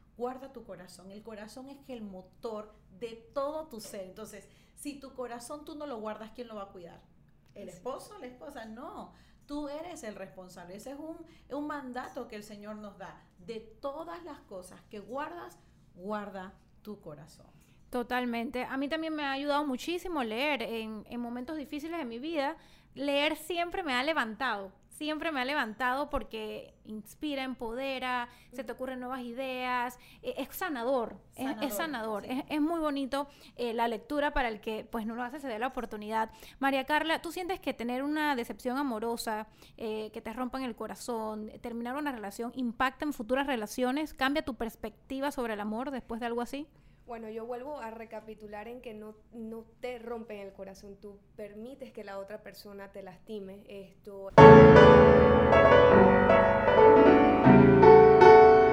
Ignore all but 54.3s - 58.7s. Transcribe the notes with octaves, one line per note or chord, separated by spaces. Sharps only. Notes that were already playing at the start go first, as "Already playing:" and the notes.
E1 D2 C#3 E3 A4 C#5
B4 D5
C#5 E5
C#5
B4 D5
G1 G2 F#3
C#5 E5
B4 D5
A4 C#5
D4
C#4 E4
D4 F#4
E2 C#3 G3 E4 G4
F#4 A4
F#4 A4